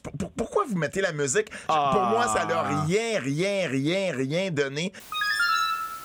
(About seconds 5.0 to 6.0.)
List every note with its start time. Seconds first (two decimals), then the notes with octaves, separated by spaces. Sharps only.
5.12 D#6
5.21 G#6
5.30 A6
5.39 F6
5.49 E6